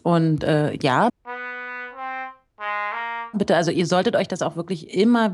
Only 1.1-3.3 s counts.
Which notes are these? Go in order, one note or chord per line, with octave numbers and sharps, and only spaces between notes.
B3
C4
G#3
A#3